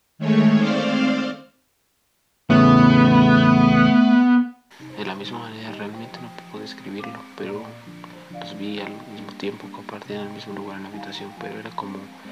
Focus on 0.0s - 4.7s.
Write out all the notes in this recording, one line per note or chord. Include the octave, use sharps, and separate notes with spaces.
D#3 G#3 A3 C#5
C4 C5 D5 F5
E2 A2 C#3 A3 B3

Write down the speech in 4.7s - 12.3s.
De la misma manera realmente no puedo describirlo, pero los vi al mismo tiempo, compartían el mismo lugar en la habitación, pero era como